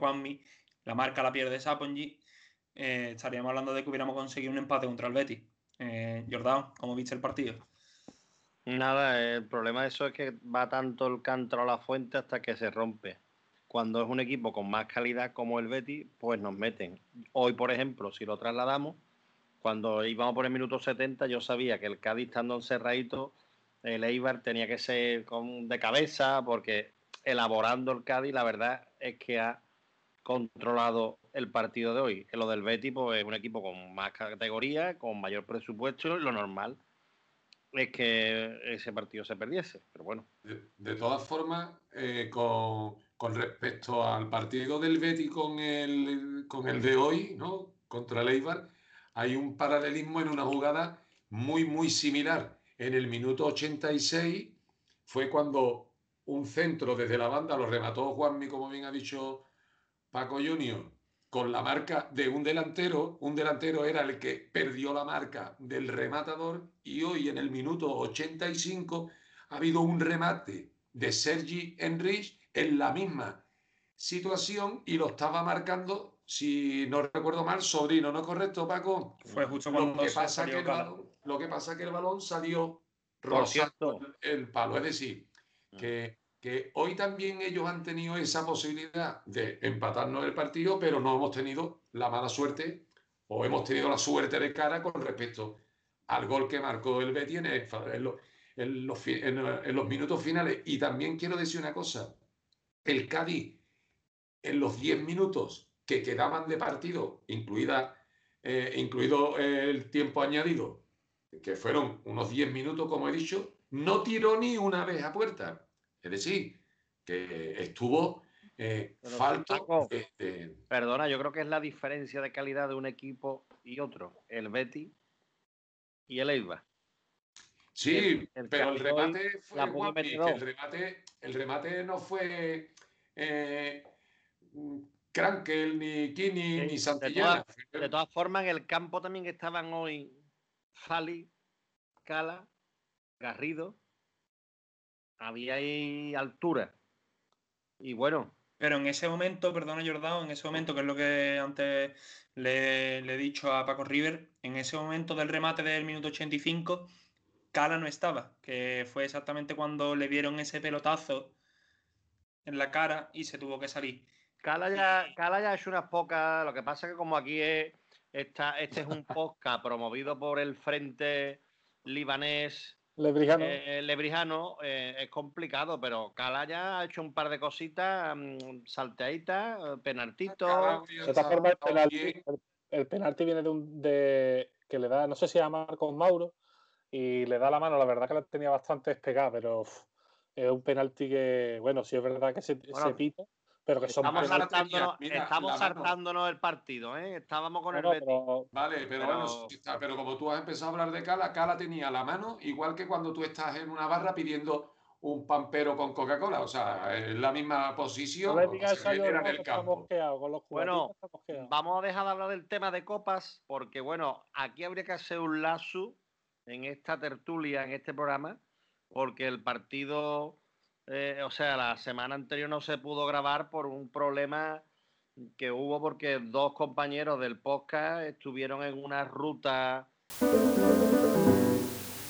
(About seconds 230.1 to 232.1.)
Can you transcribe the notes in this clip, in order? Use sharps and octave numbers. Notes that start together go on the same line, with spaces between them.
B3 D4
A3 C4
B3 D4
G3 B3
D4
A3 C4
A3 C4
B3 D4
A3 C4
E3 G3
G2 B2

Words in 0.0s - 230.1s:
Juanmi, la marca la pierde Sapongi, eh, estaríamos hablando de que hubiéramos conseguido un empate contra el Betis. Eh, Jordán, ¿cómo viste el partido? Nada, el problema de eso es que va tanto el canto a la fuente hasta que se rompe. Cuando es un equipo con más calidad como el Betis, pues nos meten. Hoy, por ejemplo, si lo trasladamos, cuando íbamos por el minuto 70, yo sabía que el Cádiz estando encerradito, el Eibar tenía que ser con, de cabeza, porque elaborando el Cádiz, la verdad es que ha controlado el partido de hoy. Lo del Betis, pues es un equipo con más categoría, con mayor presupuesto, y lo normal es que ese partido se perdiese. Pero bueno. De, todas formas, eh, con, respecto al partido del Betis con el, con el de hoy, ¿no? Contra el hay un paralelismo en una jugada muy, muy similar. En el minuto 86 fue cuando un centro desde la banda lo remató Juanmi, como bien ha dicho Paco Junior con la marca de un delantero, un delantero era el que perdió la marca del rematador y hoy en el minuto 85 ha habido un remate de Sergi Enrich en la misma situación y lo estaba marcando, si no recuerdo mal, Sobrino, ¿no es correcto, Paco? Fue justo cuando lo que pasa que el balón, Lo que pasa que el balón salió rozando el palo, es decir, mm. que que hoy también ellos han tenido esa posibilidad de empatarnos el partido, pero no hemos tenido la mala suerte o hemos tenido la suerte de cara con respecto al gol que marcó el Betis en, los, minutos finales. Y también quiero decir una cosa, el Cádiz en los 10 minutos que quedaban de partido, incluida, eh, incluido el tiempo añadido, que fueron unos 10 minutos, como he dicho, no tiró ni una vez a puerta. Es decir, que estuvo eh. Paco, de- de- Perdona, yo creo que es la diferencia de calidad de un equipo y otro. El Betty y el Eibar. Sí, El- el pero el hoy remate fue el remate, el remate no fue eh, Krankel, ni Kini, Sí, ni de Santillana. De todas formas, en el campo también estaban hoy Fali, Cala, Garrido. Había ahí altura. Y bueno, Pero en ese momento, perdona Jordao, en ese momento, que es lo que antes le, le he dicho a Paco River, en ese momento del remate del minuto 85, Cala no estaba, que fue exactamente cuando le dieron ese pelotazo en la cara y se tuvo que salir. Cala ya, Cala ya ha hecho unas pocas. Lo que pasa es que como aquí es, esta, este es un podcast promovido por el Frente Libanés Lebrijano. eh, Lebrijano, eh, es complicado, pero Cala ya ha hecho un par de cositas, mm, salteaditas, eh, penaltitos. De todas formas, el penalti, el, el penalti viene de un de que le da, no sé si a Marcos Mauro, y le da la mano, la verdad que la tenía bastante despegada, pero uf, es un penalti que, bueno, sí es verdad que se, Bueno, se pita, pero que son Estamos, Mira, estamos saltándonos el partido, ¿eh? Estábamos con el no, Betis. pero Vale, pero, Pero- bueno, sí está, pero como tú has empezado a hablar de Cala, Cala tenía la mano igual que cuando tú estás en una barra pidiendo un pampero con Coca-Cola, o sea, es la misma posición, no digas se en el campo. con los Bueno. Vamos a dejar de hablar del tema de copas, porque bueno, aquí habría que hacer un lazo en esta tertulia, en este programa, porque el partido, eh, o sea, la semana anterior no se pudo grabar por un problema que hubo porque dos compañeros del podcast estuvieron en una ruta